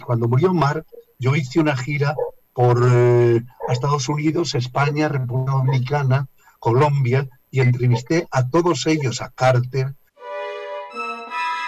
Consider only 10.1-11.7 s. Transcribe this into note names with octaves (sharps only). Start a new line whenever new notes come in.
G#4 B4 D5
A#3 E6
B5 D#6 E6 G#6 A6 C7